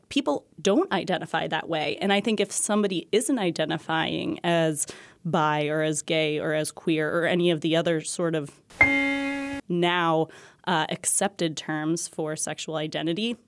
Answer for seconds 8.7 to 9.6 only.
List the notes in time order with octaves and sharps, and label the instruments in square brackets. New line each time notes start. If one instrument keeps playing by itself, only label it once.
[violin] C#4 [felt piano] C7